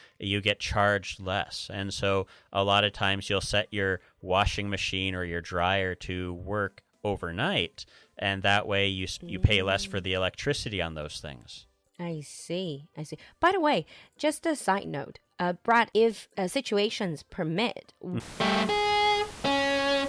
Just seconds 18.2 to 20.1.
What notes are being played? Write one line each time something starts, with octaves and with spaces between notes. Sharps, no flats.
G3 A3
G#4
C#4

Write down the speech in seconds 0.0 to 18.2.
you get charged less. And so a lot of times you'll set your washing machine or your dryer to work overnight, and that way you, you pay less for the electricity on those things. I see. I see. By the way, just a side note. Uh, Brad, if uh, situations permit, mm -hmm.